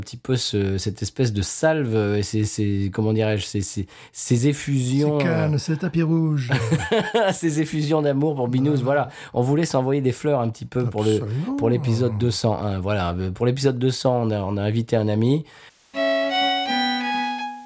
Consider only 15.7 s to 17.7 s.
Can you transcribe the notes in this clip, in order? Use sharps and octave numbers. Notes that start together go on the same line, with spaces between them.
C#4 E5
F#5
B3 G5
G#5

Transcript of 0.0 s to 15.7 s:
petit peu ce, cette espèce de salve. euh, Et c'est, c'est, comment dirais-je, c'est, c'est, ces effusions, C'est Cannes, c'est le tapis rouge. euh, ces effusions d'amour pour Binous. Voilà. On voulait s'envoyer des fleurs un petit peu pour le, pour l'épisode 201. Voilà. Euh, Pour l'épisode 200, on a, on a invité un ami.